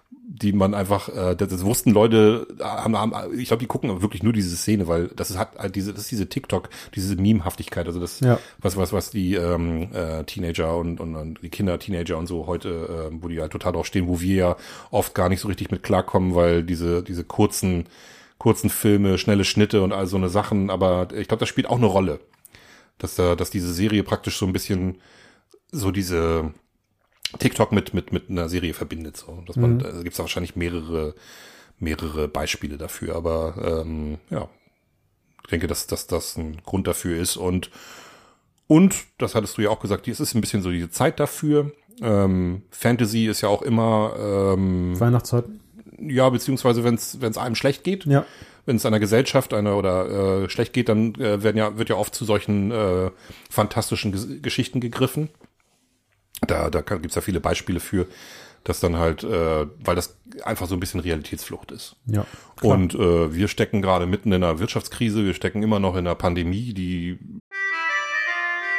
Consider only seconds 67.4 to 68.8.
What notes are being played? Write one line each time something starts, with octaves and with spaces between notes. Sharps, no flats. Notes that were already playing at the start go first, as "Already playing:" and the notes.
G4
E4
D5
D#5
F4
G4